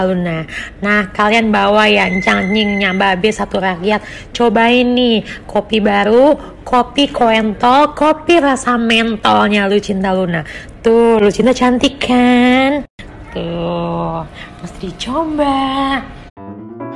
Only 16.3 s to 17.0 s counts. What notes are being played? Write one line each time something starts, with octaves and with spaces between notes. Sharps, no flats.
G2
G#2
A2
A#2
B2 C#4 E4